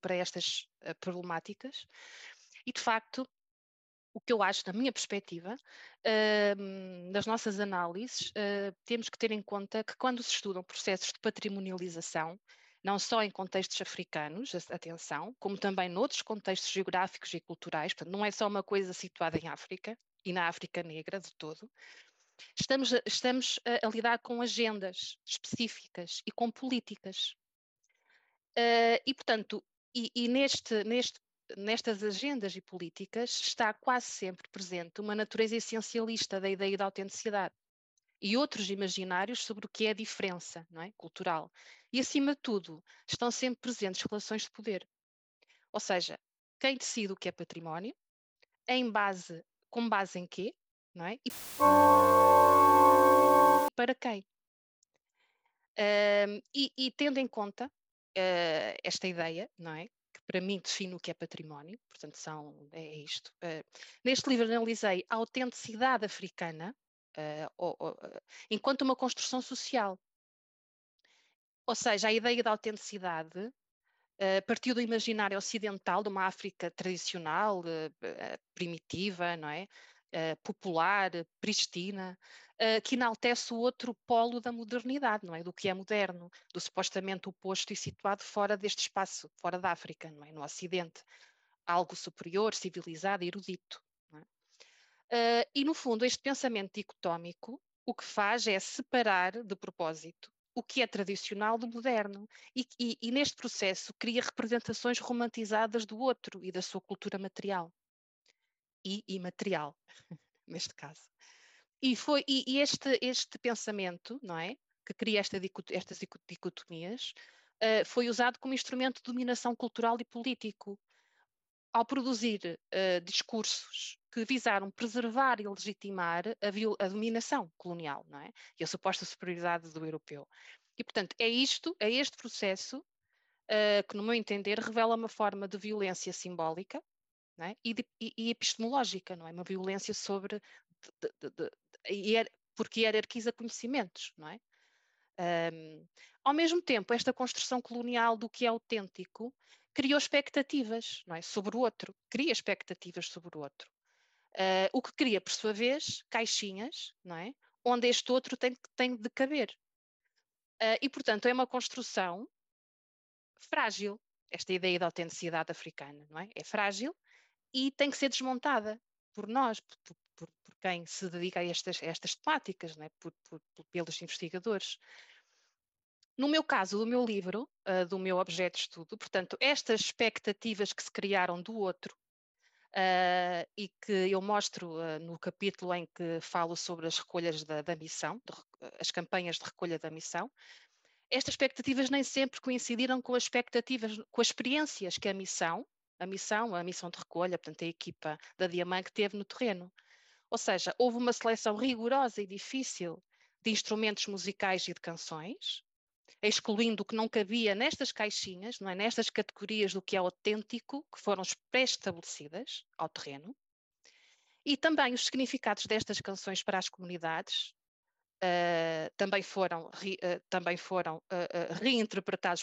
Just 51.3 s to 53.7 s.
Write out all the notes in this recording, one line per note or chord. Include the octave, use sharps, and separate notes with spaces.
F#2 D4 C5 C#6